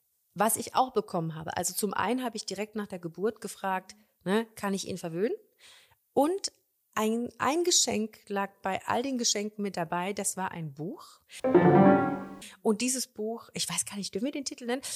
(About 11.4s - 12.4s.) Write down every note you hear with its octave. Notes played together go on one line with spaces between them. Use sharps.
C4
F3
D3
G3
C#4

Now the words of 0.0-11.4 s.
was ich auch bekommen habe. Also zum einen habe ich direkt nach der Geburt gefragt, ne, kann ich ihn verwöhnen? Und ein, ein Geschenk lag bei all den Geschenken mit dabei. Das war ein Buch.